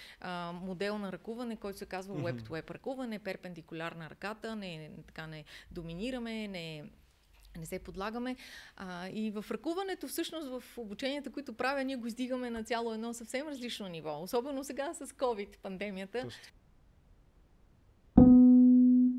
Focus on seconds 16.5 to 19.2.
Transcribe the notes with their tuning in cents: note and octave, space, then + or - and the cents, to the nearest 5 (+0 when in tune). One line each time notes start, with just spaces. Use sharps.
B3 +20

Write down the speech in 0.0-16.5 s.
а, модел на ръкуване, който се казва mm-hmm. web-to-web ръкуване, перпендикулярна ръката, не, така не доминираме, не не се подлагаме. А, и в ръкуването, всъщност в обученията, които правя, ние го издигаме на цяло едно съвсем различно ниво. Особено сега с COVID пандемията,